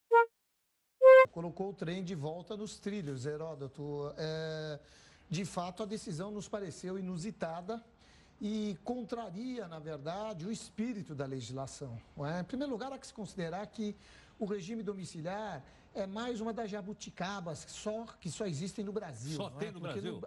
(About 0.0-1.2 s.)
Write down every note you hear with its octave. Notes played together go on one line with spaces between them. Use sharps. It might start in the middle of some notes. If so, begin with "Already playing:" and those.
A#4
C5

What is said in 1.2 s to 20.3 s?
Colocou o trem de volta nos trilhos, Heródoto. É, de fato, a decisão nos pareceu inusitada e contraria, na verdade, o espírito da legislação. É? Em primeiro lugar, há que se considerar que o regime domiciliar é mais uma das jabuticabas só, que só existem no Brasil. Só tem é? no Porque, Brasil?